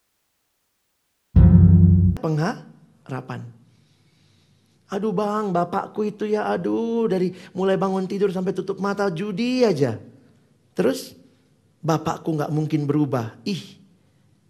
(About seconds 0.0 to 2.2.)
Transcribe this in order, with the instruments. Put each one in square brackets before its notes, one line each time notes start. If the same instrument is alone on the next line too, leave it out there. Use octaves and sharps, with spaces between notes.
[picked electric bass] C2 [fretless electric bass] F#2 E3 F3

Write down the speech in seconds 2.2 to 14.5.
pengharapan. Aduh bang, bapakku itu ya aduh dari mulai bangun tidur sampai tutup mata judi aja. Terus bapakku nggak mungkin berubah. Ih,